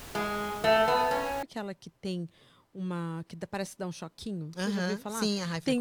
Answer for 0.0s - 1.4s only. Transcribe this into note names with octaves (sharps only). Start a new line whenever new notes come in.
G#3
A3
B3
C#4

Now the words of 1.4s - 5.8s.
aquela que tem uma. que dá- parece dar um choquinho? Você já ouviu falar? Sim, a high tem